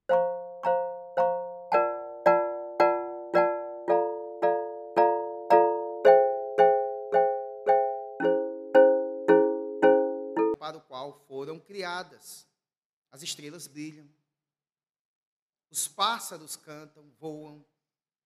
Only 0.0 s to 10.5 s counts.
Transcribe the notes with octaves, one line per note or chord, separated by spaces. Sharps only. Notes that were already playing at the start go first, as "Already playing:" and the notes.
C5 F5 A#5 C#6
C5 F5 A#5 C#6
C5 F5 A#5 C#6
F4 A#4 D5 F#5 A5
F4 A#4 D5 F#5 A5
F4 A#4 D5 F#5 A5
F4 A#4 D5 F#5 A5
F4 A4 D5 F5 A#5
F4 A4 D5 F5 A#5
F4 A4 D5 F5 A#5
F4 A4 D5 F5 A#5
G#4 C5 E5 G5
G#4 C5 E5 G5
G#4 C5 E5 G5
G#4 C5 E5 G5
C#4 E4 G#4 C5
C#4 E4 G#4 C5
C#4 E4 G#4 C5
C#4 E4 G#4 C5
E4 A4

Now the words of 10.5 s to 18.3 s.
para o qual foram criadas. As estrelas brilham, os pássaros cantam, voam,